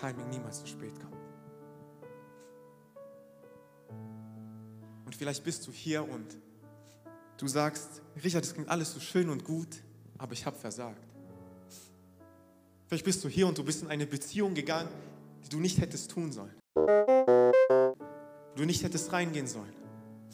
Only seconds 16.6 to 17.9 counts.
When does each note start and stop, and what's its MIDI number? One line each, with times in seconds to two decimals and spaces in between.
16.76 16.86 39
16.87 17.00 56
17.07 17.20 60
17.27 17.52 47
17.53 17.64 72
17.70 17.86 48